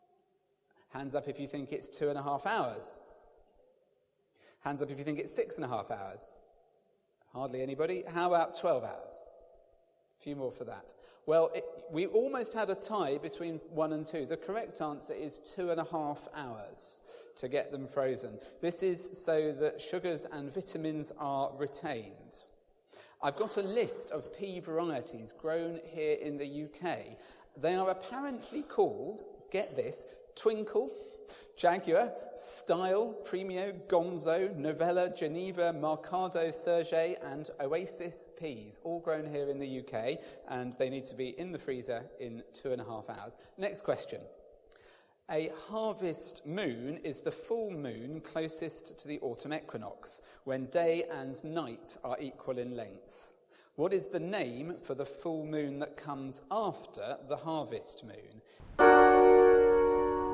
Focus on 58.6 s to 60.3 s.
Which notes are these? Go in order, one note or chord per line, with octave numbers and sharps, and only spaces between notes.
D4 F#4 A#4 C#5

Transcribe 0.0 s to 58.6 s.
Hands up if you think it's two and a half hours. Hands up if you think it's six and a half hours. Hardly anybody. How about 12 hours? A few more for that. Well, it, we almost had a tie between one and two. The correct answer is two and a half hours to get them frozen. This is so that sugars and vitamins are retained. I've got a list of pea varieties grown here in the UK. They are apparently called, get this, Twinkle, Jaguar, Style, Premio, Gonzo, Novella, Geneva, Marcado, Serge, and Oasis peas, all grown here in the UK, and they need to be in the freezer in two and a half hours. Next question. A harvest moon is the full moon closest to the autumn equinox, when day and night are equal in length. What is the name for the full moon that comes after the harvest moon?